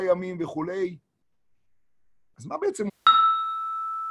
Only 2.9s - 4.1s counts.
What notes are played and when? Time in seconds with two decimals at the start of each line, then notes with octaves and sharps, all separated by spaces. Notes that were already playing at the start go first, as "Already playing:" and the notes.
3.07 E6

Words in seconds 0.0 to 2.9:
הימים וכולי. אז מה בעצם